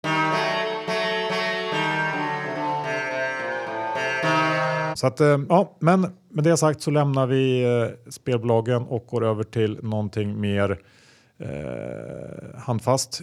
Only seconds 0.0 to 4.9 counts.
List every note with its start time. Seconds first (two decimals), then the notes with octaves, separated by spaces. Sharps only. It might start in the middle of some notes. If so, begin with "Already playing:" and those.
0.04 D#3 G3
0.31 F#3 A3
0.88 F#3 A3
1.29 F#3 A3
1.71 D#3 G3
2.13 D3 F#3
2.46 C3
2.55 D3
2.84 C3
3.11 C3
3.39 A#2
3.67 A2
3.95 C3
4.23 C3 D#3